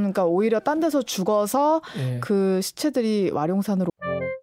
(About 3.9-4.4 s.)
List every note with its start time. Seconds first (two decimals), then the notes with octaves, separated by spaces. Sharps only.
4.00 F2 C3 F3 D5
4.18 C5